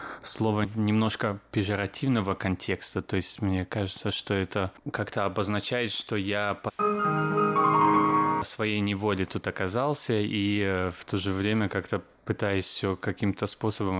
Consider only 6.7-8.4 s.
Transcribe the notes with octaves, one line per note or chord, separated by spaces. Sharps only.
G#3 D#6
F6
D#3
F6
G#3
D#6
D#3 C#6
C6
A#5
G#2 C6
C#6